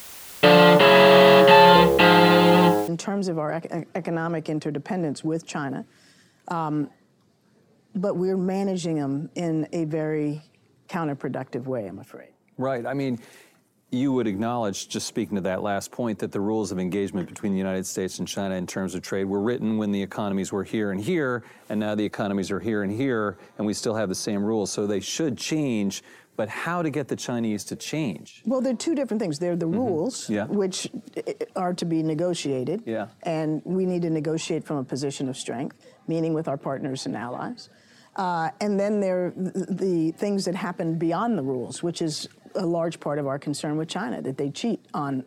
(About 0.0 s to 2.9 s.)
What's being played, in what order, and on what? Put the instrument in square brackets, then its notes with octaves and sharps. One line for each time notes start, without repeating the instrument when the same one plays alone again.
[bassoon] D3 [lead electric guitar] F3
[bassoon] C#3 [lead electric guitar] F#3 E4
[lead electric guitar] F3 A5
[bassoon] C#2
[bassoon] G#2 [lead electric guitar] F3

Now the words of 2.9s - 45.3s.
in terms of our ec- economic interdependence with China, um, but we're managing them in a very counterproductive way, I'm afraid. Right. I mean, you would acknowledge, just speaking to that last point, that the rules of engagement between the United States and China in terms of trade were written when the economies were here and here, and now the economies are here and here, and we still have the same rules. So they should change. But how to get the Chinese to change? Well, they're two different things. They're the rules, Mm-hmm. Yeah. which are to be negotiated. Yeah. And we need to negotiate from a position of strength, meaning with our partners and allies. Uh, and then there are the things that happen beyond the rules, which is a large part of our concern with China, that they cheat on